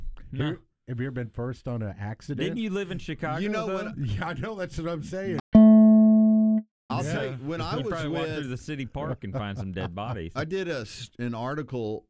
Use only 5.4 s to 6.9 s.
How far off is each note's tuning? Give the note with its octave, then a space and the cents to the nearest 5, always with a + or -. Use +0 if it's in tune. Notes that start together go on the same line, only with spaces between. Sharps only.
A3 -15